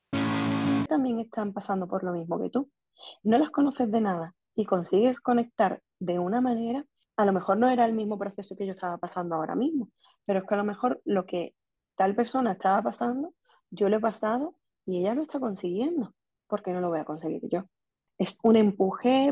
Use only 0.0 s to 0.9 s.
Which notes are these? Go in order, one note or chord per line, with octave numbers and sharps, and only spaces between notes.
A2 C#4